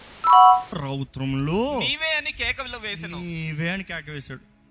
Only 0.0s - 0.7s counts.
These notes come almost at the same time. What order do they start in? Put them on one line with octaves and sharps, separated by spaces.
E6 B5 C#6 F#5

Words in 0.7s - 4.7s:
రౌత్రములు నీవే అని కేకలు వేసెను. నీవే అని కేక వేశాడు.